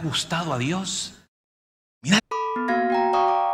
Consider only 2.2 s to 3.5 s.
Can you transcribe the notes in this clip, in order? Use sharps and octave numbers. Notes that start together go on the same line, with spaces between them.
A4 B5 D6
B3
A#3 F#4 F5 G#6 A#6
F#4 G5 A#5
D5 F5 G5 A#5 C#6 D#6
D6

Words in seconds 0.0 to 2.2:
gustado a Dios? Mira